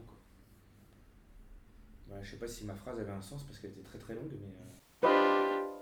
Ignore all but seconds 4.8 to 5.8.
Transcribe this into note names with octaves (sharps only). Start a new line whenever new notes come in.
D4 F4 G4 B4 C5 D#5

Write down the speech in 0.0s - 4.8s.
Quoi. Voilà, je sais pas si ma phrase avait un sens parce qu'elle était très très longue, mais